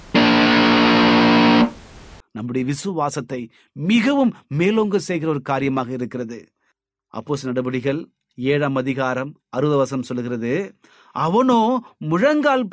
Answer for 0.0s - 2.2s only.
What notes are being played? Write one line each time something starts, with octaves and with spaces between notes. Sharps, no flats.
A#3 D4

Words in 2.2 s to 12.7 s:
நம்முடைய விசுவாசத்தை மிகவும் மேலோங்க செய்கிற ஒரு காரியமாக இருக்கிறது. அப்போஸ் நடபடிகள் ஏழாம் அதிகாரம் அறுபது வசம் சொல்லுகிறது அவனோ முழங்கால்